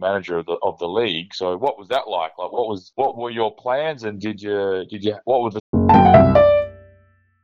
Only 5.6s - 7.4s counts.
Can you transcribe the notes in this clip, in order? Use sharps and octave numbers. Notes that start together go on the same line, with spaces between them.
F#1
A5
F#2 G5
F#5
C2 E5
D5